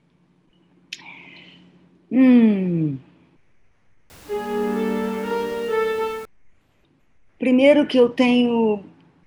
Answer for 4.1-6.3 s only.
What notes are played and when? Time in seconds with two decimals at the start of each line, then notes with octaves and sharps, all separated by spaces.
4.28 G3 A#3 D4 G#4
4.75 A4
5.23 A#4
5.70 A4